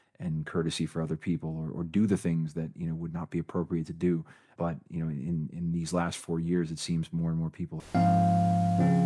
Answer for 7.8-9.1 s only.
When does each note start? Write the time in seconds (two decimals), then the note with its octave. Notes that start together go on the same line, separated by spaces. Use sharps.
7.95 G#2 F3 C4 F5
8.79 C#3 F3 C4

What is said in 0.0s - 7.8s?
and courtesy for other people or, or do the things that you know would not be appropriate to do but you know in in these last four years it seems more and more people